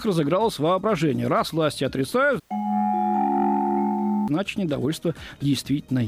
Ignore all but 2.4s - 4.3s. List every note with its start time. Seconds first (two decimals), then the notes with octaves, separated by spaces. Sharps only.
2.51 G#3 F#5 G#5
2.72 G#3
2.93 F4
3.14 C#4 G5 A5
3.35 G#3
3.56 G#3
3.77 G#3
3.99 G#3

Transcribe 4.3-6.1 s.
значит, недовольство действительно